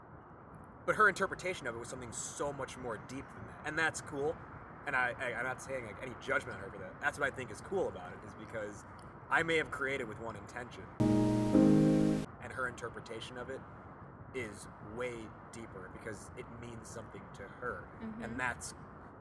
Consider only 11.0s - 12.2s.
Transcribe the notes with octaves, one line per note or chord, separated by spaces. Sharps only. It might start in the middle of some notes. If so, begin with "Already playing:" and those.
Already playing: A#2 G#3 D#4
D#3 G#3 C4